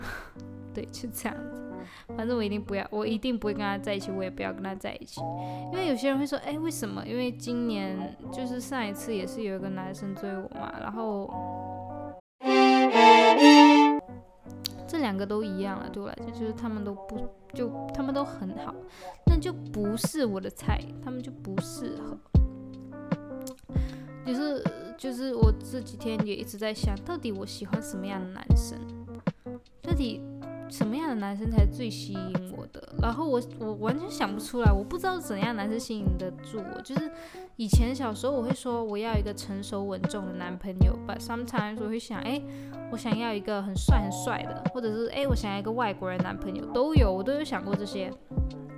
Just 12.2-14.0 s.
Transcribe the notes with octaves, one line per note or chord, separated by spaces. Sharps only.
C4 G4
A#3 E4 A4
D4 A4 A#5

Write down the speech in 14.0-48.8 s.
这两个都一样了，对我来讲，就是他们都不就他们都很好，那就不是我的菜，他们就不适合。就是就是我这几天也一直在想，到底我喜欢什么样的男生？到底？什么样的男生才最吸引我的？然后我我完全想不出来，我不知道怎样男生吸引得住我。就是 以前小时候我会说我要一个成熟稳重的男朋友，but sometimes 我会想，哎，我想要一个很帅很帅的，或者是哎，我想要一个外国人男朋友，都有，我都有想过这些。